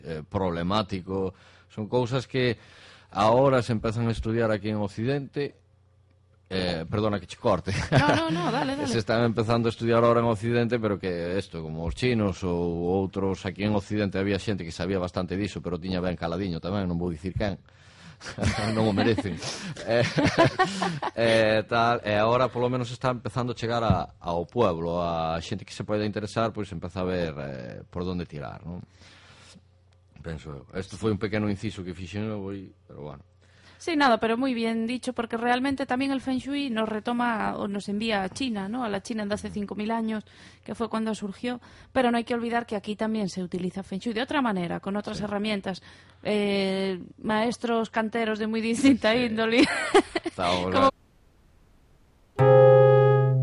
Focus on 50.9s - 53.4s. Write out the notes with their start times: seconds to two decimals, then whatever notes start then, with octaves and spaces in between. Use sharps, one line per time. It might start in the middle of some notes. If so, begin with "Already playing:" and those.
52.39 C3 G#4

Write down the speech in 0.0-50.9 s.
eh, problemático, son cousas que ahora se empezan a estudiar aquí en Occidente, Eh, perdona que che corte. No, no, no, dale, dale. Se están empezando a estudiar ahora en Occidente, pero que isto, como os chinos ou outros aquí en Occidente había xente que sabía bastante diso, pero tiña ben caladiño tamén, non vou dicir quen. non o merecen. eh, eh, tal, e eh, agora polo menos está empezando a chegar a, ao pueblo, a xente que se pode interesar, pois empeza a ver eh, por onde tirar, non? Penso eu. Foi un pequeno inciso que fixen, eu, pero bueno. Sí, nada, pero muy bien dicho, porque realmente también el Feng Shui nos retoma o nos envía a China, ¿no? A la China de hace 5.000 años, que fue cuando surgió. Pero no hay que olvidar que aquí también se utiliza Feng Shui de otra manera, con otras sí. herramientas. Eh, maestros canteros de muy distinta sí. índole. Como